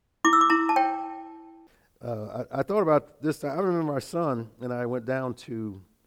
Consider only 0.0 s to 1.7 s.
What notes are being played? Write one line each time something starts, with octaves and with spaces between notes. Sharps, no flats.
E4 D6
E6
D6
E4 A#5
A5
C#5 G5